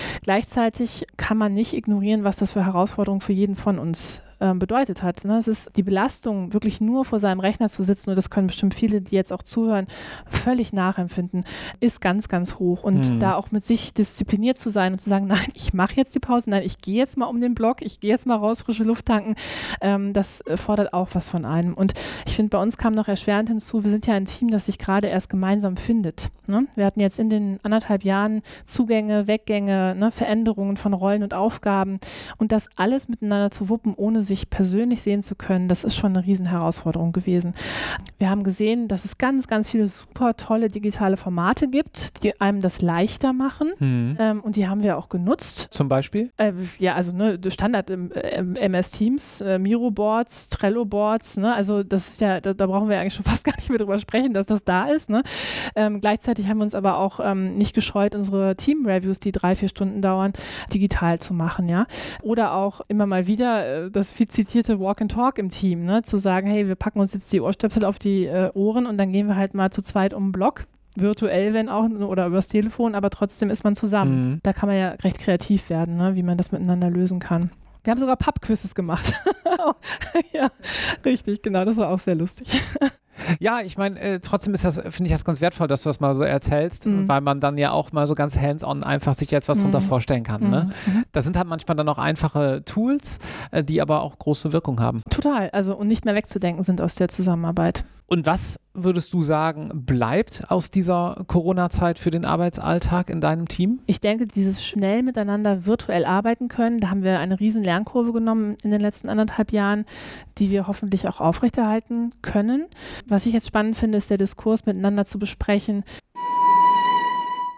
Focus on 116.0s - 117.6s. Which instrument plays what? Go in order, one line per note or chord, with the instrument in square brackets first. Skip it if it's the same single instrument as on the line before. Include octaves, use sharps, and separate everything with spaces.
[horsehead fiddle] B5